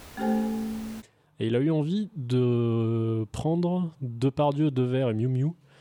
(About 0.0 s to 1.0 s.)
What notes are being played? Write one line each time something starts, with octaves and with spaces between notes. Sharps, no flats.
A3 C#4 G4 A4 C5 G#5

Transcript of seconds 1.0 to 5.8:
Et il a eu envie de prendre Depardieu, Devers et Miu Miu